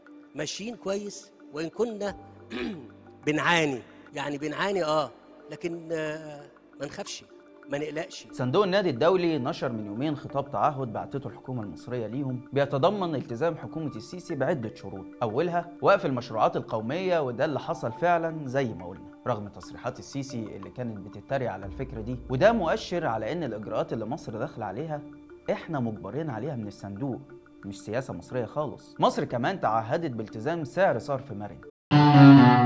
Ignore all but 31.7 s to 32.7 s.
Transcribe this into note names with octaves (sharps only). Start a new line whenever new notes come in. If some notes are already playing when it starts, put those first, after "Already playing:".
D3
C#3
B2